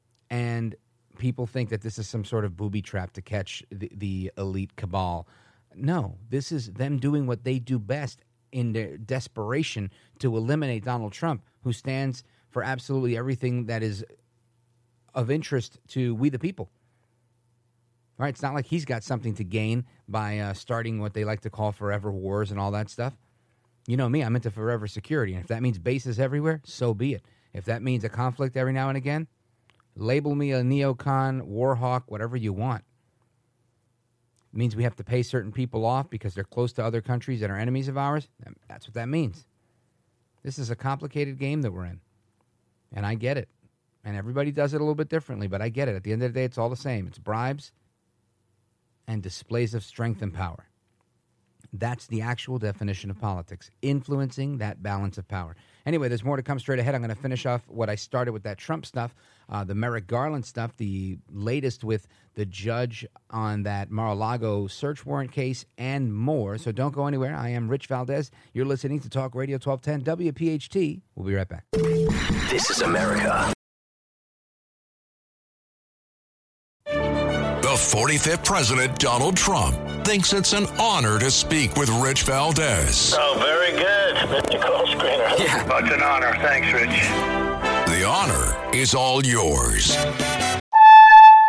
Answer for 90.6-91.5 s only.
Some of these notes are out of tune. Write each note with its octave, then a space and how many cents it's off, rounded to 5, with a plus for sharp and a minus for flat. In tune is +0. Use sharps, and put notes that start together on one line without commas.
A5 -15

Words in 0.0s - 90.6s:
and people think that this is some sort of booby trap to catch the, the elite cabal. No, this is them doing what they do best in their desperation to eliminate Donald Trump, who stands for absolutely everything that is of interest to we the people. Right? It's not like he's got something to gain by uh, starting what they like to call forever wars and all that stuff. You know me, I'm into forever security. And if that means bases everywhere, so be it. If that means a conflict every now and again, label me a neocon, warhawk, whatever you want. It means we have to pay certain people off because they're close to other countries that are enemies of ours. That's what that means. This is a complicated game that we're in. And I get it. And everybody does it a little bit differently, but I get it. At the end of the day, it's all the same it's bribes and displays of strength and power. That's the actual definition of politics, influencing that balance of power. Anyway, there's more to come straight ahead. I'm going to finish off what I started with that Trump stuff, uh, the Merrick Garland stuff, the latest with the judge on that Mar a Lago search warrant case, and more. So don't go anywhere. I am Rich Valdes. You're listening to Talk Radio 1210 WPHT. We'll be right back. This is America. The 45th President, Donald Trump, thinks it's an honor to speak with Rich Valdes. Oh, very good, Mr. Call Screener. Yeah. It's an honor. Thanks, Rich. The honor is all yours.